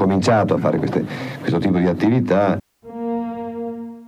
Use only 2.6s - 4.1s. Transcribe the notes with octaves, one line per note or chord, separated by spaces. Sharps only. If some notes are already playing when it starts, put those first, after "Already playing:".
A#3